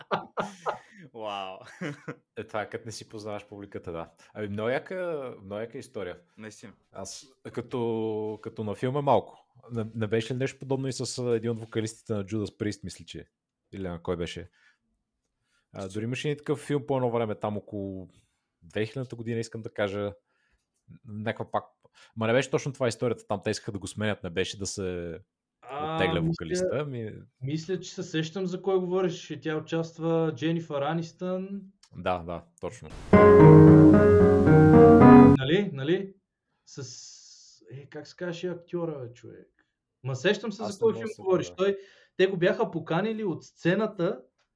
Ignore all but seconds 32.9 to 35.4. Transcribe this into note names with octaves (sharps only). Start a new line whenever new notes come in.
F#2 G#3
D#3
F#2
G#3
F#2
D#3
F#2 A#3
C#3 G#3 B3